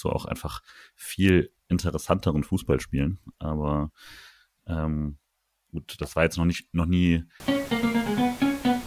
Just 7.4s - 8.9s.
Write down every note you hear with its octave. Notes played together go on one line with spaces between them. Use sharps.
C#4
A#3
A#3
A#3
G#3
B3
C#4
B3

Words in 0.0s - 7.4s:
du auch einfach viel interessanteren Fußball spielen. Aber ähm, gut, das war jetzt noch nicht, noch nie